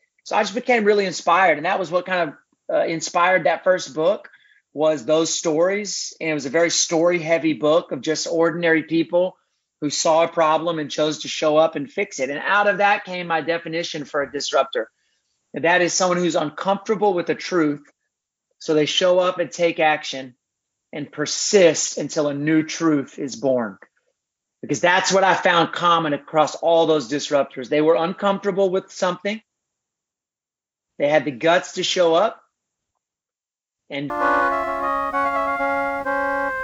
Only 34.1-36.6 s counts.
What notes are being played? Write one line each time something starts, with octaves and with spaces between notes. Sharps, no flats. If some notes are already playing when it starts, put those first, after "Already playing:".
Already playing: D4 F4
C#4 B4
E5
C#4
D#5
C#4 F#5
F5
E5
F5
C#4
C#4 C5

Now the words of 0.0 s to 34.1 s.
so I just became really inspired. And that was what kind of uh, inspired that first book was those stories. And it was a very story heavy book of just ordinary people who saw a problem and chose to show up and fix it. And out of that came my definition for a disruptor. And that is someone who's uncomfortable with the truth. So they show up and take action and persist until a new truth is born. Because that's what I found common across all those disruptors. They were uncomfortable with something. They had the guts to show up and